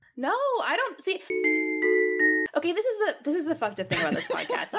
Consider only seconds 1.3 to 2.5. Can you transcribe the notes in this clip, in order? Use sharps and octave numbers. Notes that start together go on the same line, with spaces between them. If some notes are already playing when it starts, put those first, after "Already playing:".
Already playing: D#4 F#4 A4 C#7
D#4 C7
F#4 A4 B6
D#4 A#6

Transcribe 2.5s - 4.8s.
Okay, this is the this is the fucked up thing about this podcast.